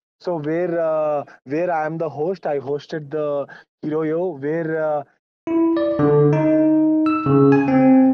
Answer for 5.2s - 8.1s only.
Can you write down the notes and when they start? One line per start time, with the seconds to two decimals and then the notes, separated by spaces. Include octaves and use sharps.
5.47 E4
5.77 D5
5.99 D3
6.33 D#4
7.06 E6
7.26 C#3
7.52 G#5
7.68 C4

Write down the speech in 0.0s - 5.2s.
So where uh, where I am the host, I hosted the Hiroyo, where uh,